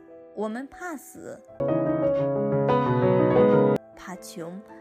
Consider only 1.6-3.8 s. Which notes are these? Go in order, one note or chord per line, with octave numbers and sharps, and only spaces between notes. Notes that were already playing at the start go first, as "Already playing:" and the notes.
Already playing: C#3 B3 C#4 E4 C#5 E5
E3 D#4 D#5
D#4
C#4 C#5
C#3
G#3
C#3
B3 B4
B2
F#3
D#4
C#5
G#3 B3 B4
C#3 A#4